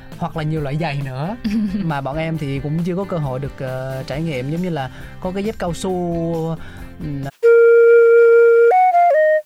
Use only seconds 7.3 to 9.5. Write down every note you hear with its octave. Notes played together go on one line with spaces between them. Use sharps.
A#4
F#5
F5
C#5
D#5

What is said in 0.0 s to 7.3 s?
hoặc là nhiều loại giày nữa. Mà bọn em thì cũng chưa có cơ hội được ờ, trải nghiệm giống như là có cái dép cao su uh,